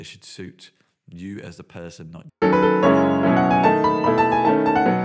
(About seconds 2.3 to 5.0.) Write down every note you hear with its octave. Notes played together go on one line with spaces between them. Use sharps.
D#3 F#3 C#4 A4
B4
A4
F#2 C#3 G#3 C#4 E4 C#5
B2 F#3 C#4 E4
F#5
G#5
D#3 A3 D#4 A5
B5
B2 A3 E4 B5
A5
G#5
D#3 A3 C#4 A5
A5
F#5
B2 F#3 B3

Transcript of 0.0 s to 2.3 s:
should suit you as the person, not